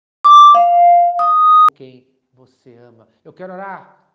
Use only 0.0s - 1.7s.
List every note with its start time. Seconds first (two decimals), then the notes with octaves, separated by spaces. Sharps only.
0.25 D6
0.55 F5
1.19 D#6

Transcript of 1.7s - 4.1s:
quem você ama. Eu quero orar